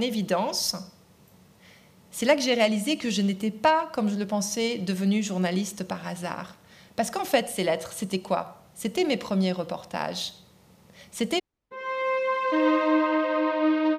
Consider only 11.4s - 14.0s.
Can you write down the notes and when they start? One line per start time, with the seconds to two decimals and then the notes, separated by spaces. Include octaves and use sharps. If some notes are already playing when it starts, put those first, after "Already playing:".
11.75 C5
12.52 D#4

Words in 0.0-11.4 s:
évidence c'est là que j'ai réalisé que je n'étais pas, comme je le pensais, devenue journaliste par hasard. Parce qu'en fait, ces lettres, c'était quoi? C'était mes premiers reportages. C'était